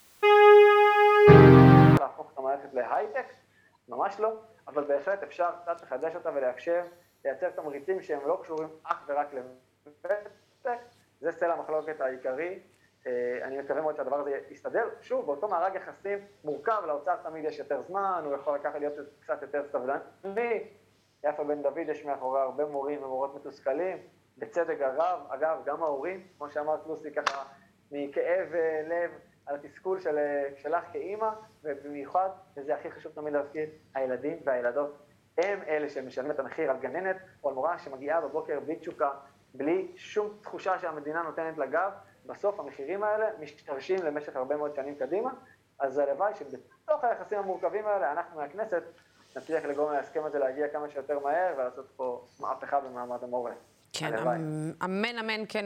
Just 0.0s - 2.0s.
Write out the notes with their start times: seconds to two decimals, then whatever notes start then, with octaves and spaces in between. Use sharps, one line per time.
0.23 G#4
1.27 F2 C3 D#3 G4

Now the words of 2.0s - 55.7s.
להפוך את המערכת להייטק, ממש לא, אבל בהחלט אפשר קצת לחדש אותה ולאפשר לייצר תמריצים שהם לא קשורים אך ורק לוותק, זה סלע המחלוקת העיקרי, אני מקווה מאוד שהדבר הזה יסתדר. שוב, באותו מארג יחסים מורכב, לאוצר תמיד יש יותר זמן, הוא יכול לקחת להיות קצת יותר סבלני. יפה בן דוד יש מאחורי הרבה מורים ומורות מתוסכלים, בצדק הרב, אגב, גם ההורים, כמו שאמרת לוסי, ככה, מכאב אה, לב על התסכול של, אה, שלך כאימא, ובמיוחד, וזה הכי חשוב תמיד להזכיר, הילדים והילדות הם אלה שמשלמים את המחיר על גננת או על מורה שמגיעה בבוקר בלי תשוקה, בלי שום תחושה שהמדינה נותנת לגב, בסוף המחירים האלה משתרשים למשך הרבה מאוד שנים קדימה, אז הלוואי שבתוך היחסים המורכבים האלה, אנחנו מהכנסת נצליח לגרום להסכם הזה להגיע כמה שיותר מהר ולעשות פה מהפכה במעמד המורה. כן, אמ, אמן אמן כן